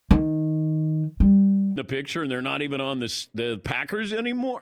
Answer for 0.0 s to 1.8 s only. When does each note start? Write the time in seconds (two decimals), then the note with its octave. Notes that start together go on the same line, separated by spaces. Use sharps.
0.11 D#3
1.20 G3